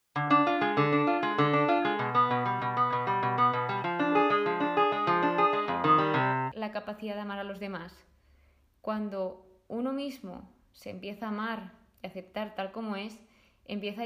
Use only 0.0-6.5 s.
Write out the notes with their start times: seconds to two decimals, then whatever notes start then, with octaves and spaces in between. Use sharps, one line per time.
0.16 D3
0.30 D4
0.47 F4
0.61 G#3
0.77 D3
0.93 D4
1.07 F4
1.23 G#3
1.38 D3
1.53 D4
1.68 F4
1.85 G#3
1.99 B2
2.15 B3
2.31 B2
2.46 G3
2.62 B2
2.77 B3
2.92 B2
3.07 G3
3.23 B2
3.38 B3
3.53 B2
3.69 G3
3.84 F3
3.99 D4
4.15 G#4
4.30 G#3
4.46 F3
4.60 D4
4.77 G#4
4.92 G#3
5.07 F3
5.23 D4
5.38 G#4
5.53 G#3
5.68 F2
5.84 D#3
5.98 G3
6.14 C3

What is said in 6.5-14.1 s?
la capacidad de amar a los demás? Cuando uno mismo se empieza a amar y aceptar tal como es, empieza